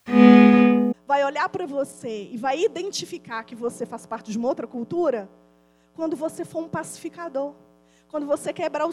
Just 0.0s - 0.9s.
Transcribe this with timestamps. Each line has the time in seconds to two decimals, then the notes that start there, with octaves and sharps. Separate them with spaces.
0.10 G#3 B3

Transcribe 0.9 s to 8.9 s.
vai olhar para você e vai identificar que você faz parte de uma outra cultura? Quando você for um pacificador. Quando você quebrar o